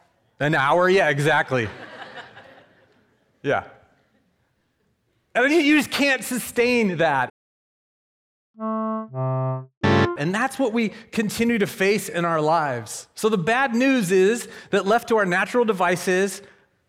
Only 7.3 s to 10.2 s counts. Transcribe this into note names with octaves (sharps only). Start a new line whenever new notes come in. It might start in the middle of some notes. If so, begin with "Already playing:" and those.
A3
C3
G2 C#3 A3 F4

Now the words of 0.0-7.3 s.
An hour? Yeah, exactly. yeah. And you just can't sustain that.